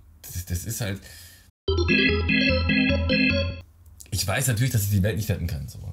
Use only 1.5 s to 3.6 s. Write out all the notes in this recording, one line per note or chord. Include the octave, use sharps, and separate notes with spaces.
E2 G4
F4
E3 G#3 C4 F4
G4
E2 G#4
E3 G#3 C4
C#5
E2 C5
E3 G#3 C4
E2 C#5
E3 G#3 C4 C5
F2 C#5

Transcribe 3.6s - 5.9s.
ich weiß natürlich, dass ich die Welt nicht retten kann, so.